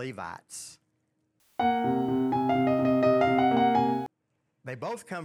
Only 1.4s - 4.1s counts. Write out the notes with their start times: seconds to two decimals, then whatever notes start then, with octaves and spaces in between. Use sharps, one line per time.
1.59 A#3 F#5
1.84 C3
2.08 C3
2.32 C3 G#5
2.49 F5
2.55 C3
2.67 D#5
2.79 C3
2.85 D#5
3.03 C3 D#5
3.21 F5
3.27 C3
3.38 F#5
3.51 A#3
3.57 F#5
3.75 C3 G#5